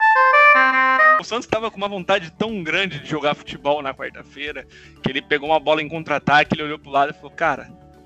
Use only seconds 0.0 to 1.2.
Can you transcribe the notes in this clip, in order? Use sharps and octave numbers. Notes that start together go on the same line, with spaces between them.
A5
C5
D5
C4
C4
D#5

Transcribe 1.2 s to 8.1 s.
O Santos tava com uma vontade tão grande de jogar futebol na quarta-feira que ele pegou uma bola em contra-ataque, ele olhou pro lado e falou: Cara,